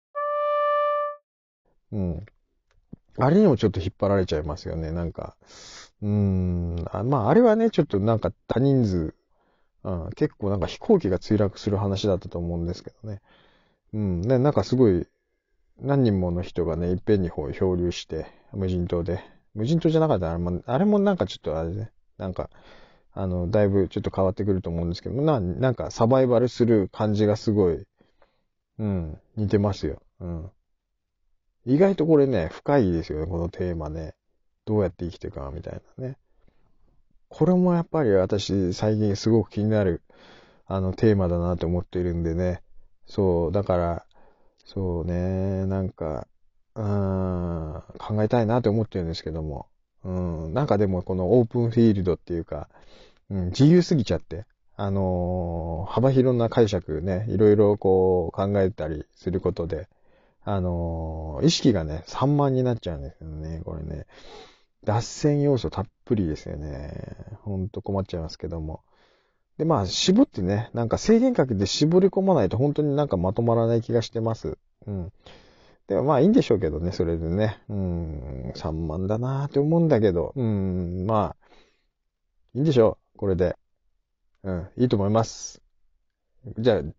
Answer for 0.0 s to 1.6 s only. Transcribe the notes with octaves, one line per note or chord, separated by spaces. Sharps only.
D5